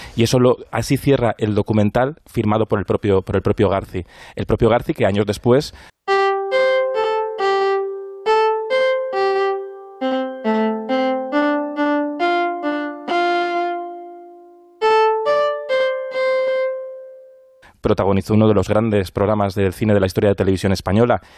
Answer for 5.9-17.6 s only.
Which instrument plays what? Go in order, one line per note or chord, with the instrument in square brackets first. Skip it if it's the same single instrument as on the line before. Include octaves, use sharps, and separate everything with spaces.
[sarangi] G4
C5
A4
G4
A4
C5
G4
C4
A3
C4
D4
D4
F4
D4
F4
A4
D5
C5
C5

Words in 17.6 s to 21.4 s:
protagonizó uno de los grandes programas del cine de la historia de televisión española.